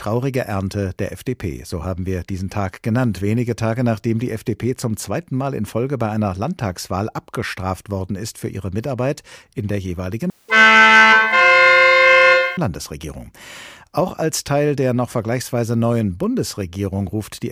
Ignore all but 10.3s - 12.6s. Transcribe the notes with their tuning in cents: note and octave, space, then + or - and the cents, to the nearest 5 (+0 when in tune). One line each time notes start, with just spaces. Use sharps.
A3 +0 C5 -40
F4 +45 C5 +0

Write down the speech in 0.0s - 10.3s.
traurige Ernte der FDP, so haben wir diesen Tag genannt, wenige Tage nachdem die FDP zum zweiten Mal in Folge bei einer Landtagswahl abgestraft worden ist für ihre Mitarbeit in der jeweiligen